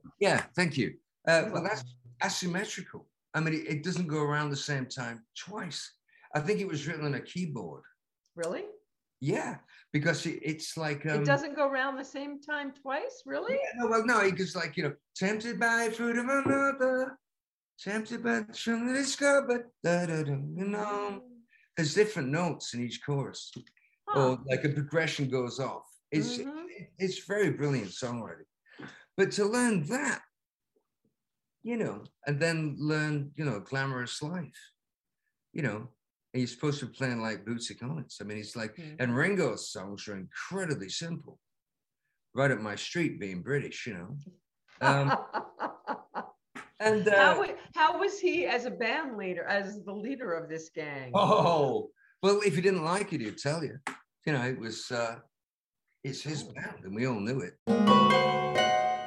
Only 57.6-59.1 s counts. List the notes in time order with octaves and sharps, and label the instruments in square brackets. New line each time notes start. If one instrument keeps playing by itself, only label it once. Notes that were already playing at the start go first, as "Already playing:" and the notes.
[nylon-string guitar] G#3 A#3
[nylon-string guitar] D2 F#4 B4 [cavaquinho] B5 C#6
[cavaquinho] C5 F#5
[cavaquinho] C5 F#5 [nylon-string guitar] D#5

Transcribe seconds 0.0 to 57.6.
Yeah, thank you. Uh, well, that's asymmetrical. I mean, it, it, doesn't go around the same time twice. I think it was written on a keyboard. Really? Yeah, because it, it's like um, it doesn't go around the same time twice. Really? Yeah, no, well, no, it's like you know, tempted by fruit of another, tempted by the discovered, da, da, da, you know. There's different notes in each chorus, huh. or like a progression goes off. It's mm-hmm. it's very brilliant songwriting. But to learn that you know, and then learn, you know, glamorous life, you know. And you're supposed to be playing like Bootsy Collins. I mean, he's like, mm-hmm. and Ringo's songs are incredibly simple, right up my street, being British, you know. Um, and uh, how, how was he as a band leader, as the leader of this gang? Oh, well, if he didn't like it, he'd tell you. You know, it was, uh, it's his oh. band, and we all knew it.